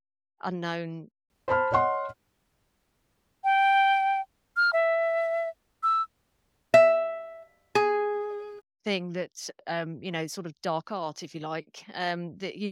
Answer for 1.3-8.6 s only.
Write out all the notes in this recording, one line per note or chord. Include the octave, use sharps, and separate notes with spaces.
C5 A5 B5 F6
C#5 D#5 F#5 C6
G5
F6
E5
E6
E5
G#4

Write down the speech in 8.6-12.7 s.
thing that um, you know, sort of dark art, if you like, um, that you